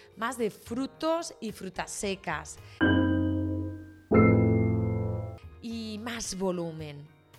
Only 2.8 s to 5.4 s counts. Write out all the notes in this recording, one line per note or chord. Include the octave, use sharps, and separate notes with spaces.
F#1 C4 D#4 B5 G6 F#7
A1 F2 A4 B4 E6 C7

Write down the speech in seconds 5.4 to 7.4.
y más volumen.